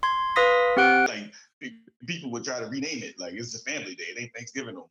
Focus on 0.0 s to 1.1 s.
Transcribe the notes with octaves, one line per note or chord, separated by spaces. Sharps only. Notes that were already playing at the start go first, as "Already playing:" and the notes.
C6 G#6
B4 F5 C6 D#6 A#6 B6
C4 G4 F#5 F#6 D7